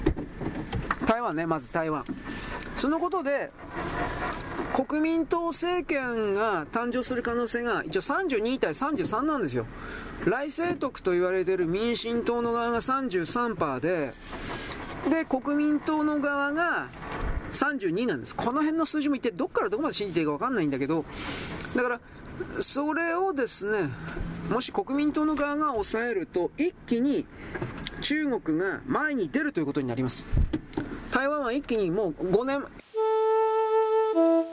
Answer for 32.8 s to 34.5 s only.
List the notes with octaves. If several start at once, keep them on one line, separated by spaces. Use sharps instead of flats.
A4
E4